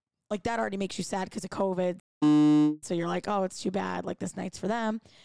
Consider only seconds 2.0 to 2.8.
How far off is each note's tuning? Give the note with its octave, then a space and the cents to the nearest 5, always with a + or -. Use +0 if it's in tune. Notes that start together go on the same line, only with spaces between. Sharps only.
D3 +35